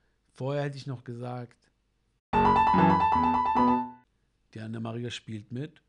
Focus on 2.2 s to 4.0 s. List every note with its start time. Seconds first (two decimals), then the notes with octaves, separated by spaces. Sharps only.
2.33 F#1 A5
2.45 B5
2.56 A5
2.67 B5
2.74 F#2 E3 A5
2.90 B5
3.00 A5
3.12 E2 B5
3.23 A5
3.34 B5
3.45 A5
3.55 B2 B3 B5
3.68 A5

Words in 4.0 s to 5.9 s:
die Anna-Maria spielt mit.